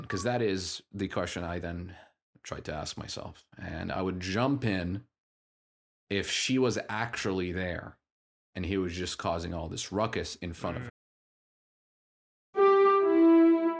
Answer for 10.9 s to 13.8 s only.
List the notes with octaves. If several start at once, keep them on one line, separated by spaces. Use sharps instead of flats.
G4
E4